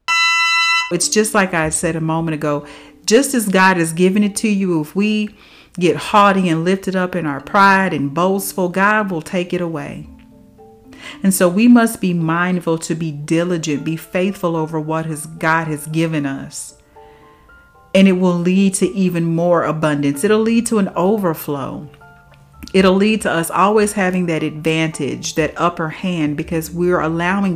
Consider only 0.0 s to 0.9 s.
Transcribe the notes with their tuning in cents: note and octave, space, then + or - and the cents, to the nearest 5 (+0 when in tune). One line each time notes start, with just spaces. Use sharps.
B5 +25 E6 +25